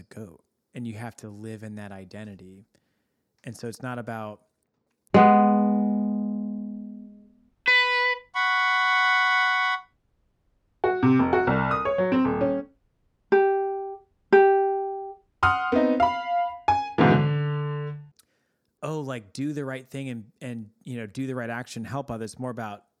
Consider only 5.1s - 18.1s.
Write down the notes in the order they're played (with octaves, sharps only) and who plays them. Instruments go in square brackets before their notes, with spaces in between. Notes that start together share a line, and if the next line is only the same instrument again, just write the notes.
[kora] G#3 B3
[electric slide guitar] B4
[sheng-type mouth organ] F#5 B5 C#6
[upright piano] F#4
C3
F1
F#4
C2
D#6
C#5
F#3
C4
D#1
C#4
[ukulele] G4
G4
[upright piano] F#5 C6 D#6 F6
B3 C4 D#4
F5 B5
G#5
G#2 B2 D3 E3
D3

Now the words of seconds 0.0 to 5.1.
a goat. And you have to live in that identity. And so it's not about